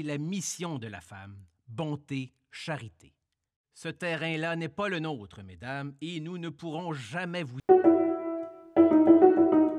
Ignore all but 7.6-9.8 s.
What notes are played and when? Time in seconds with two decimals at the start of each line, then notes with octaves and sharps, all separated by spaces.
7.69 F#4
7.84 E4
8.76 E4
8.91 D#4
9.07 E4
9.22 F#4
9.37 E4
9.52 D#4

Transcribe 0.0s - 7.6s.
la mission de la femme, bonté, charité. Ce terrain-là n'est pas le nôtre, mesdames, et nous ne pourrons jamais vous